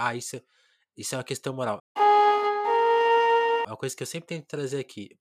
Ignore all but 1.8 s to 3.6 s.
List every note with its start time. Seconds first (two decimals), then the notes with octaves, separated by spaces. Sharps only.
1.97 G#4
2.66 A#4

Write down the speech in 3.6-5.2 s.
É uma coisa que eu sempre tento trazer aqui.